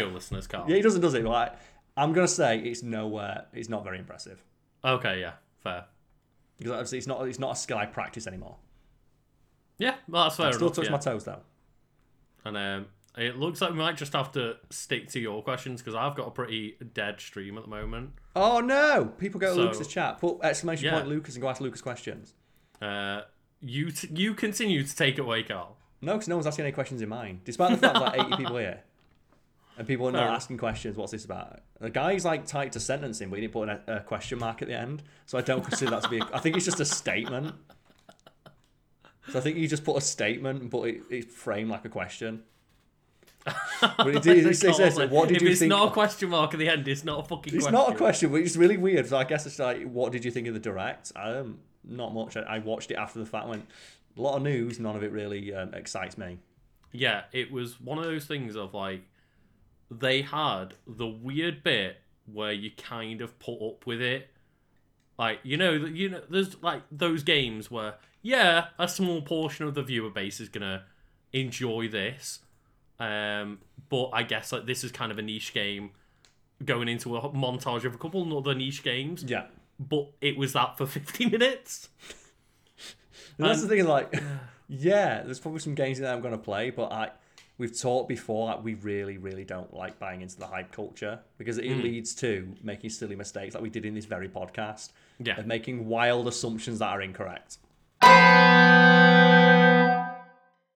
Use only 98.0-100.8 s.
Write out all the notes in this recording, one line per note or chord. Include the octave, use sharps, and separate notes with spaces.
F3 B3 C5 G5 B5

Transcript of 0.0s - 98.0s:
listeners, Carl. Yeah, he doesn't, does it? Like I'm gonna say it's nowhere. It's not very impressive. Okay, yeah, fair. because obviously it's not it's not a skill I practice anymore. Yeah, well, that's fair I still enough. touch yeah. my toes though. And um, it looks like we might just have to stick to your questions because I've got a pretty dead stream at the moment. Oh no! People go to So- Lucas's chat. Put exclamation Yeah. point Lucas and go ask Lucas questions. Uh, you t- you continue to take it away, Carl. No, because no one's asking any questions in mine. Despite the fact there's like 80 people here. And people are not Fair asking questions. What's this about? The guy's like typed a sentence in, but he didn't put a, a question mark at the end. So I don't consider that to be. A, I think it's just a statement. So I think he just put a statement, but it, it's framed like a question. But it, did, it, says, "What did if you it's think?" not a question mark at the end, it's not a fucking It's question. not a question, but it's really weird. So I guess it's like, what did you think of the direct? Um, not much. I, I watched it after the fact. Went a lot of news. None of it really um, excites me. Yeah, it was one of those things of like they had the weird bit where you kind of put up with it. Like you know, you know, there's like those games where yeah, a small portion of the viewer base is gonna enjoy this, um, but I guess like this is kind of a niche game going into a montage of a couple other niche games. Yeah, But it was that for 50 minutes. And that's the thing. Like, yeah, there's probably some games that I'm going to play, but I we've talked before. Like, we really, really don't like buying into the hype culture because it Hmm. leads to making silly mistakes, like we did in this very podcast, Yeah. of making wild assumptions that are incorrect.